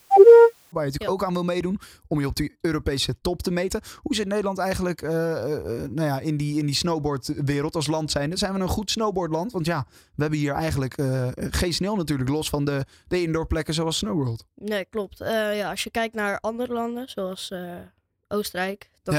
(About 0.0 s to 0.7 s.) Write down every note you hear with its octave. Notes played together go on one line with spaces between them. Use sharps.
G5
G4
A#4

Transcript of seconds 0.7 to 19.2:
Waar je natuurlijk Ja. ook aan wil meedoen. Om je op die Europese top te meten. Hoe zit Nederland eigenlijk nou ja, in die, in die snowboardwereld als land zijnde? Zijn we een goed snowboardland? Want ja, we hebben hier eigenlijk geen sneeuw natuurlijk. Los van de, de indoorplekken zoals Snowworld. Nee, klopt. Ja, als je kijkt naar andere landen, zoals Oostenrijk, dan Ja.